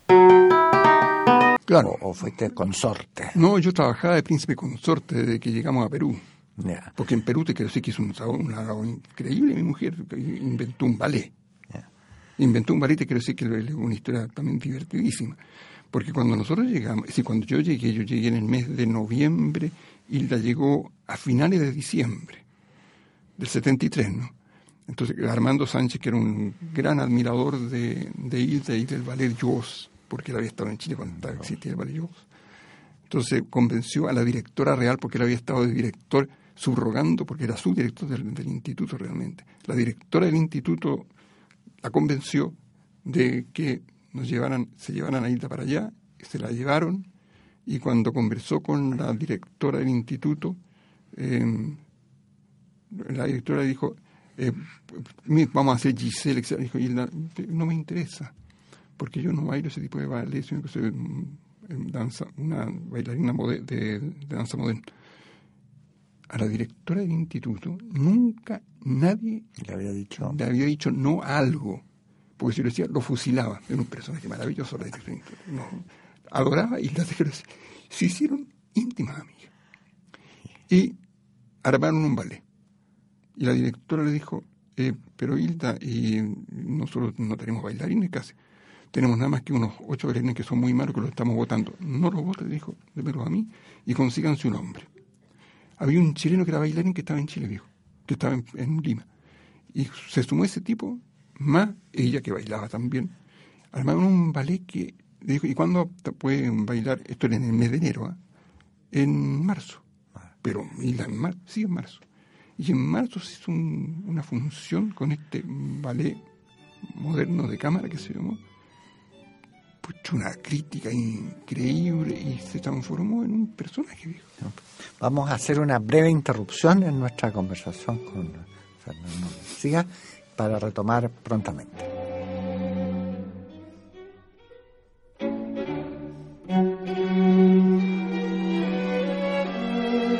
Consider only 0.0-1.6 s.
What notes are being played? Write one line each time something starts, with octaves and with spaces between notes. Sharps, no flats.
F#3
G5
E4
G4
D#4
G4
B3
D#5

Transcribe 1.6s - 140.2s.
Claro. ¿O, fuiste consorte? No, yo trabajaba de príncipe consorte desde que llegamos a Perú. Porque en Perú te quiero decir que hizo un trabajo, increíble. Mi mujer inventó un ballet. Inventó un ballet, quiero decir que es una historia también divertidísima. Porque cuando nosotros llegamos, es decir, cuando yo llegué, yo llegué en el mes de noviembre, Hilda llegó a finales de diciembre del 73, ¿no? Entonces, Armando Sánchez, que era un gran admirador de, de Hilda y del ballet Jaws, porque él había estado en Chile cuando existía el ballet Jaws, entonces convenció a la directora real, porque él había estado de director subrogando, porque era su director del, del instituto realmente. La directora del instituto la convenció de que nos llevaran, se llevaran a Hilda para allá, se la llevaron, y cuando conversó con la directora del instituto, eh, la directora dijo, eh, vamos a hacer Giselle, dijo Hilda, no me interesa, porque yo no bailo ese tipo de ballet, sino que soy danza, una bailarina de, de danza moderna. A la directora del instituto nunca nadie le había dicho, le había dicho no a algo porque si lo decía, lo fusilaba. Era un personaje maravilloso, no, adoraba y las se hicieron íntimas amigas. Y armaron un ballet. Y la directora le dijo, eh, pero Hilda, y nosotros no tenemos bailarines casi. Tenemos nada más que unos ocho bailarines que son muy malos que los estamos votando. No los votes, dijo, démelos a mí y consíganse un hombre. Había un chileno que era bailarín que estaba en Chile, dijo, que estaba en, en Lima. Y se sumó ese tipo más ella que bailaba también, armaron un ballet que dijo, ¿y cuándo pueden bailar? Esto era en el mes de enero, ¿ah? en marzo. Pero, ¿y la en Sí, en marzo. Y en marzo se hizo una función con este ballet moderno de cámara que se llamó. Pucho, una crítica increíble y se transformó en un personaje viejo. Vamos a hacer una breve interrupción en nuestra conversación con Fernando García para retomar prontamente.